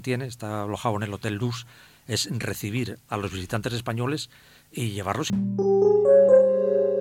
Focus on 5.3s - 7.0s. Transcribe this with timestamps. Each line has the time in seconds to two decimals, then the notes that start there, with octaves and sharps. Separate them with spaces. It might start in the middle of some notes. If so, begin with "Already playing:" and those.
Already playing: A#2 G3
5.59 G4
5.82 G#4
6.05 C#5
6.29 C5